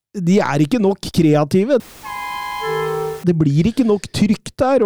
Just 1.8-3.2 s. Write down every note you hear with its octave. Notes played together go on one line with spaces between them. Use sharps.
G#5 B5 C6
D#3 G4 A4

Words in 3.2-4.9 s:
Det blir ikke nok trykk der.